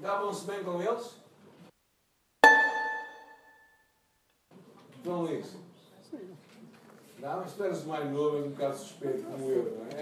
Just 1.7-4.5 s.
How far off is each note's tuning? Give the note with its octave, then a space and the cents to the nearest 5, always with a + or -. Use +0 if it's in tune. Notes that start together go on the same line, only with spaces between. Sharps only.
A5 -10